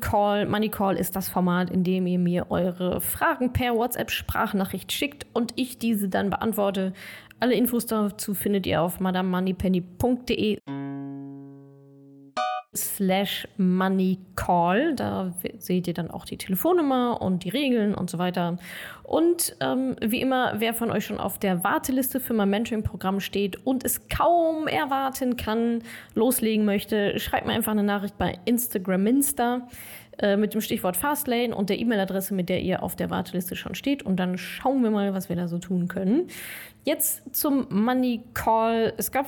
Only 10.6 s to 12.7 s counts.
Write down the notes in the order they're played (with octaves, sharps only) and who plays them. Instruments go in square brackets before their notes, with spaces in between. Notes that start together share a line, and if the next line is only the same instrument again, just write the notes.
[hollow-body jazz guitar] C#3
[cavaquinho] D#5 F#5 D6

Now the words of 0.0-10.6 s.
Call. Money Call ist das Format, in dem ihr mir eure Fragen per WhatsApp-Sprachnachricht schickt und ich diese dann beantworte. Alle Infos dazu findet ihr auf madamemoneypenny.de